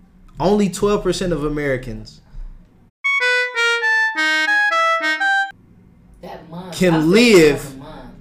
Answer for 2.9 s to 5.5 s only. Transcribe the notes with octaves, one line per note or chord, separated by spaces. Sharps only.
C#6
B4
A#4
A5
D#4
G#5
E5
D#4
G5